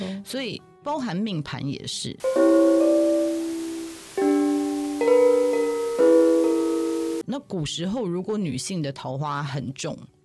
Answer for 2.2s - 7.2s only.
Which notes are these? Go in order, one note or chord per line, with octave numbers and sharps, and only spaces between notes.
C5
C4 E4 G4 C#5
D5
D4 G4
A#4
B4
A#4
C#4 E4 G#4 B4
A#4